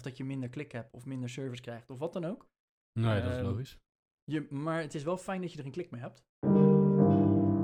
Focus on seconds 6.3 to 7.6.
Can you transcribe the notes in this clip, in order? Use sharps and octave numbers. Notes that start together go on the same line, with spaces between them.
D#2 D3 G3 A#3 D#4
G#1 G2 E3